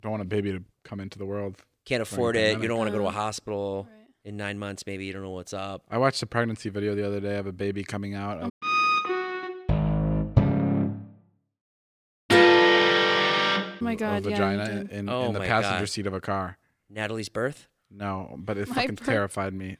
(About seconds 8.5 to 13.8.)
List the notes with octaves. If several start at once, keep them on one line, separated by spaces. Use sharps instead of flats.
D#6
F#4
G#1
G#2 C#3 F3 G3
G3 D#4 F4 A4 B4 A5